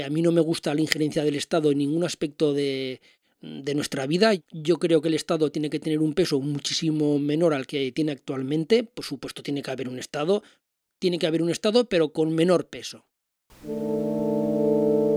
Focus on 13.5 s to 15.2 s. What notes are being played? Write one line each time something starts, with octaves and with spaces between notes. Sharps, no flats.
D#3 A3 D4 A4